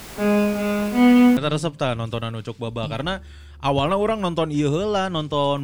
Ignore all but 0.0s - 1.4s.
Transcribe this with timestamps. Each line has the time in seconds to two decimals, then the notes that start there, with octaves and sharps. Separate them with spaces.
0.17 G#3
0.55 G#3
0.92 B3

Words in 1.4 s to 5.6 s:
Eta resep ta nontonan Ucok Baba karena awalnya orang nonton ieu heula, nonton